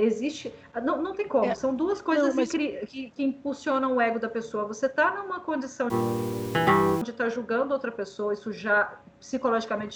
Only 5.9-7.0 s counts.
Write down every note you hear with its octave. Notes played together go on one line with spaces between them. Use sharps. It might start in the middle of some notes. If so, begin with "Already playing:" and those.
Already playing: G2 A#2 G3
E3
G2 G3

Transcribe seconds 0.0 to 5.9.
Existe. Não, não tem como, é, são duas coisas não, mas... que, que, que, impulsionam o ego da pessoa. Você está numa condição